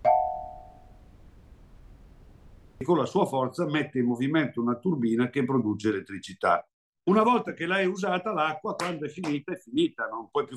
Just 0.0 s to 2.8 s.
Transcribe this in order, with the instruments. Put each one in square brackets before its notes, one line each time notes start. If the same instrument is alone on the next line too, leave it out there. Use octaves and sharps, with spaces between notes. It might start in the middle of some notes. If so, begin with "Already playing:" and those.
[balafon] D#5 F5 F#5 A5